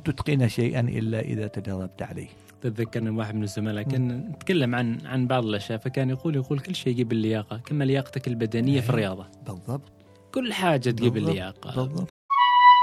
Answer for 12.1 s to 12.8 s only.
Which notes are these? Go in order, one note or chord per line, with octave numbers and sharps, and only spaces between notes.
C#6
B5
B5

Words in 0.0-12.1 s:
تتقن شيئا إلا إذا تدربت عليه. تتذكرني واحد من الزملاء كان نتكلم عن عن بعض الأشياء فكان يقول يقول كل شيء يجيب اللياقة كما لياقتك البدنية في إيه. الرياضة. بالضبط. كل حاجة تجيب اللياقة. بالضبط.